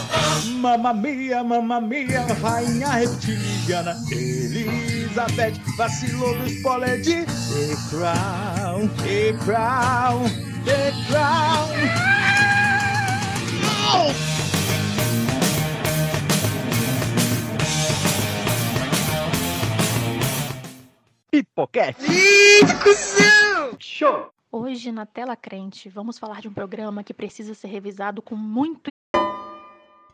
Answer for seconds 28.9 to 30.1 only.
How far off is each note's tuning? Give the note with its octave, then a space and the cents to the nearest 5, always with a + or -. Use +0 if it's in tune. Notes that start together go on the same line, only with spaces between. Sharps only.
D5 +40 B5 +30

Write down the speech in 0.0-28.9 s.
Mamma mia, mamma mia, rainha reptiliana Elizabeth vacilou do spoiler de The Crown, The Crown, The Crown Pipocast. Show! Hoje, na Tela Crente, vamos falar de um programa que precisa ser revisado com muito